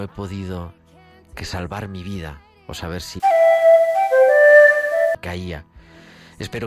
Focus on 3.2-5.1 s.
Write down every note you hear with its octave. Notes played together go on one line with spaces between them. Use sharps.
G5
E5
G5
C5
D5
E5